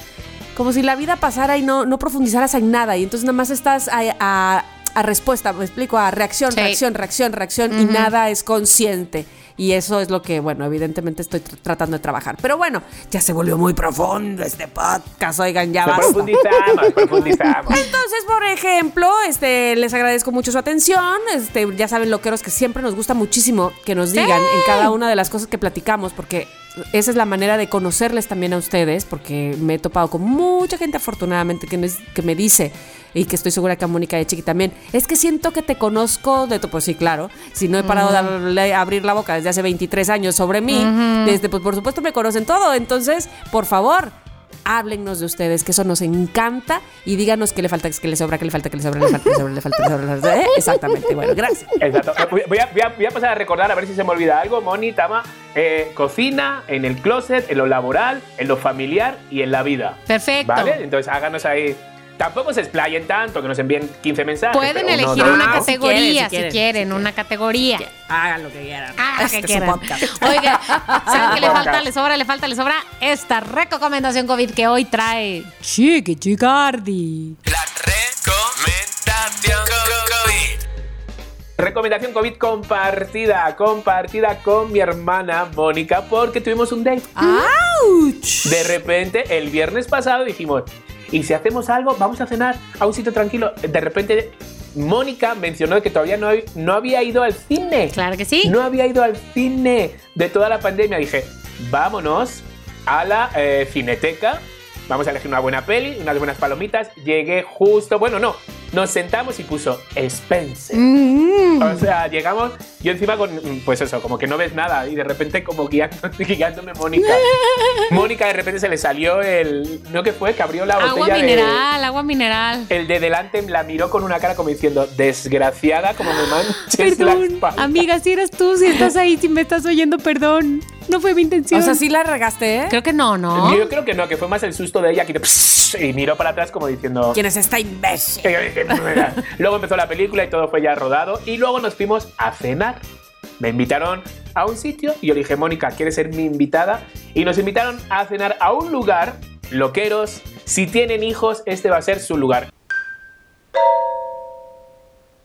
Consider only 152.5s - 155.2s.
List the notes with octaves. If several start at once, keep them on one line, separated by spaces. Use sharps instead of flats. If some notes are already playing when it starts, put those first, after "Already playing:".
G6
C5 C#5 E5 A#5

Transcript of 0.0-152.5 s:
como si la vida pasara y no, no profundizaras en nada. Y entonces nada más estás a, a- a respuesta, me explico, a reacción, Sí. reacción, reacción, reacción, y nada es consciente. Y eso es lo que, bueno, evidentemente estoy tr- tratando de trabajar. Pero bueno, ya se volvió muy profundo este podcast. Oigan, ya basta. profundizamos, profundizamos. Entonces, por ejemplo, este, les agradezco mucho su atención. Este, ya saben, loqueros, que siempre nos gusta muchísimo que nos digan en cada una de las cosas que platicamos, porque esa es la manera de conocerles también a ustedes, porque me he topado con mucha gente, afortunadamente, que me, que me dice, y que estoy segura que a Mónica de Chiqui también, es que siento que te conozco de tu, pues sí, claro, si no he parado de abrir la boca desde hace 23 años sobre mí, desde, pues por supuesto me conocen todo, entonces, por favor, háblennos de ustedes, que eso nos encanta y díganos qué le falta, qué le sobra, qué le falta, qué le sobra, qué le falta, qué le sobra, qué le falta, qué le sobra, qué le sobra. ¿Eh? Exactamente, bueno, gracias. Exacto. Voy, voy a, voy a- voy a pasar a recordar a ver si se me olvida algo. Moni, Tama, eh, cocina, en el closet, en lo laboral, en lo familiar y en la vida. Perfecto. ¿Vale? Entonces háganos ahí. Tampoco se explayen tanto, que nos envíen 15 mensajes. Pueden elegir una si categoría quieren, si si quieren, una categoría. Hagan lo que quieran. Ah, lo Este que es su quieran. podcast. Oiga, ¿saben qué le falta? Le sobra, le falta, le sobra esta recomendación COVID que hoy trae Chiqui Chicardi. La recomendación COVID. Recomendación COVID compartida, compartida con mi hermana Mónica, porque tuvimos un date. ¡Auch! De repente, el viernes pasado dijimos, ¿y si hacemos algo? Vamos a cenar a un sitio tranquilo. De repente, Mónica mencionó que todavía no, no había ido al cine. Claro que sí. No había ido al cine de toda la pandemia. Dije, vámonos a la eh, cineteca. Vamos a elegir una buena peli, unas buenas palomitas. Llegué justo, bueno, no, nos sentamos y puso Spencer. Mm. O sea, llegamos, yo encima con, pues eso, como que no ves nada y de repente como guiando, guiándome Mónica. Mónica de repente se le salió el, ¿no qué fue? Que abrió la botella Agua de- mineral, agua mineral. el de delante la miró con una cara como diciendo, desgraciada, como me manches la Perdón, espalda". amiga, si eres tú, si estás ahí, si me estás oyendo, perdón. No fue mi intención. O sea, sí la regaste, ¿eh? Creo que no, ¿no? Yo creo que no, que fue más el susto de ella que y miró para atrás como diciendo. ¿Quién es esta imbécil? Luego empezó la película y todo fue ya rodado y luego nos fuimos a cenar. Me invitaron a un sitio y yo dije, Mónica, ¿quieres ser mi invitada? Y nos invitaron a cenar a un lugar, loqueros. Si tienen hijos, este va a ser su lugar.